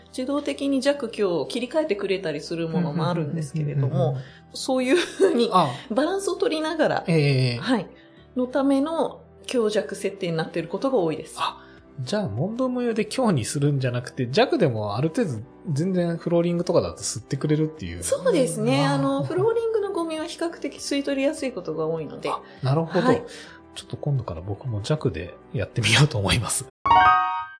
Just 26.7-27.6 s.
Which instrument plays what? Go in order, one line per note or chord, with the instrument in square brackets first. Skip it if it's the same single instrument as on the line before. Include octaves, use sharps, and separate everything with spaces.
[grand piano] C#6
A#5
F#5
G6
D#6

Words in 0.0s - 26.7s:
自動的に弱強を切り替えてくれたりするものもあるんですけれども、そういうふうにあ、バランスを取りながら、ええはい。のための強弱設定になっていることが多いです。あじゃあ、問答無用で強にするんじゃなくて、弱でもある程度、全然フローリングとかだと吸ってくれるっていう。そうですね。あの、フローリリングのゴミは比較的吸い取りやすいことが多いので。あ、なるほど。はいちょっと今度から僕も弱でやってみようと思います。